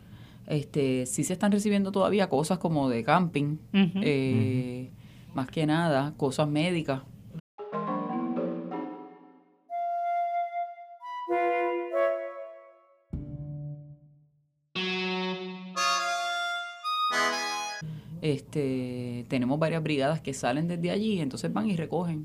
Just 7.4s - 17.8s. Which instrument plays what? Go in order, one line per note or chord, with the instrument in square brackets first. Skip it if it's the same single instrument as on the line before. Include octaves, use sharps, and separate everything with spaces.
[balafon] G#4 G#5
E3 G#3 A#4 D#5 G#5 C6
F#3 A#3 D4 C5 B5 C#6
A#3 B3 E4
F3 G4 A4 C5 C#5
C4 D#4 F#4 G#4 F#5
[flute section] F5
B5
F4 B4
C#5 E5
[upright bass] D3
[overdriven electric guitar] F#3
[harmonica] F4 C#5 D#6
F5
D#6
E3 G#3 B3
G#5